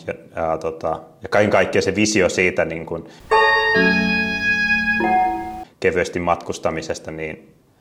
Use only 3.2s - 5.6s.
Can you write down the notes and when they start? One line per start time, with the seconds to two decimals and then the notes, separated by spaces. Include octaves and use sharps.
3.31 A4 C#5 E5 A5 A#5
3.75 F#2 A3 G#5
5.00 E4 F#5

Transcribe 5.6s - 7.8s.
kevyesti matkustamisesta, niin